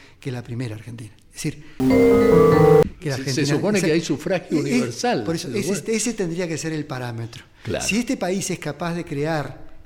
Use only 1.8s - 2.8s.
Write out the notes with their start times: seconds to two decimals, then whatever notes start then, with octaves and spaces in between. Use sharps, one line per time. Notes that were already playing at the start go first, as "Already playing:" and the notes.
Already playing: C3
1.90 G2 A#4 C5
2.11 G#3
2.21 A4 B4
2.32 E3
2.52 D#3 A4 B4